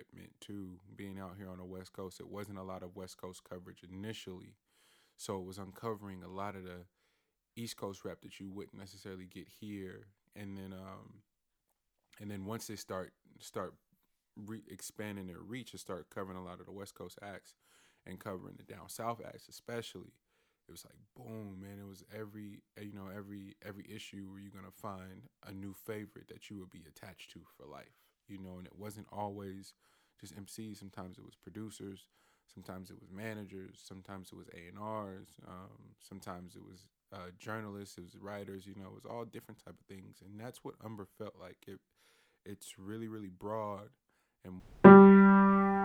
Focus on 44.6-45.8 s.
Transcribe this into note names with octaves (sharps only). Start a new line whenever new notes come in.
G3 G4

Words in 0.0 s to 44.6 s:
it meant to being out here on the West Coast. It wasn't a lot of West Coast coverage initially. So it was uncovering a lot of the East Coast rap that you wouldn't necessarily get here. And then, um, and then once they start start re- expanding their reach and start covering a lot of the West Coast acts and covering the down south acts especially, it was like boom, man. It was every you know every every issue where you're gonna find a new favorite that you would be attached to for life, you know. And it wasn't always just MCs. Sometimes it was producers. Sometimes it was managers. Sometimes it was A and R's. Um, sometimes it was uh, journalists. It was writers. You know, it was all different type of things. And that's what Umber felt like. It it's really really broad and